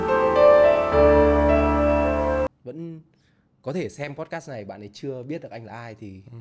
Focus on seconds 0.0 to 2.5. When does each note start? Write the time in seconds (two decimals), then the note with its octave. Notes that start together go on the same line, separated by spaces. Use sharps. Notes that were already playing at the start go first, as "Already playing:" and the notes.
Already playing: E2 F#3 A3 G4 A4
0.08 C5
0.36 D5
0.64 E5
0.92 D2 D3 A3 D5
1.19 D5
1.49 E5
1.76 D5
2.04 C5
2.24 C5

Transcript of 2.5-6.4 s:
vẫn có thể xem podcast này bạn ấy chưa biết được anh là ai thì ừ.